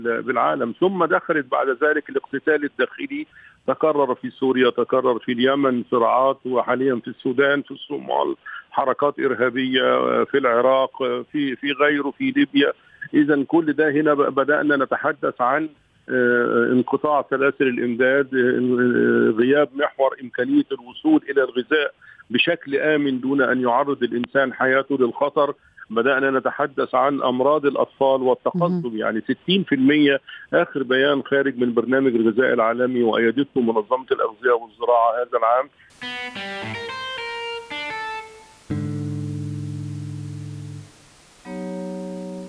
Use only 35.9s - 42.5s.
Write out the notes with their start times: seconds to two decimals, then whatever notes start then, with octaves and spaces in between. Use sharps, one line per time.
36.03 B3
36.36 G3
36.62 A2
36.75 A#4
36.89 C5
37.18 A#4
37.71 D4
37.90 A4
38.70 G#2 D3
41.45 F#3 B3 D#4 G4 C#5 A#5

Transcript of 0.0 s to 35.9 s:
بالعالم. ثم دخلت بعد ذلك الاقتتال الداخلي. تكرر في سوريا تكرر في اليمن صراعات وحاليا في السودان في الصومال حركات إرهابية في العراق في في غيره في ليبيا. اذا كل ده هنا بدأنا نتحدث عن انقطاع سلاسل الإمداد غياب محور إمكانية الوصول إلى الغذاء بشكل آمن دون أن يعرض الإنسان حياته للخطر. بدأنا نتحدث عن أمراض الأطفال والتقدم. يعني 60% آخر بيان خارج من برنامج الغذاء العالمي وايدته منظمة الأغذية والزراعة هذا العام.